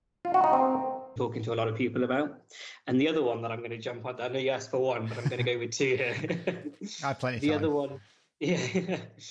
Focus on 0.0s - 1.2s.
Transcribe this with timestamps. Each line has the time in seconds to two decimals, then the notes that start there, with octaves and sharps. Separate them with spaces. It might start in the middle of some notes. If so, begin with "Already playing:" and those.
0.25 F4
0.34 F#4
0.44 D#4
0.53 C4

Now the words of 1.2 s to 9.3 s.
talking to a lot of people about. And the other one that I'm going to jump on, I know you asked for one, but I'm going to go with two here. I have plenty. the time. other one. Yeah,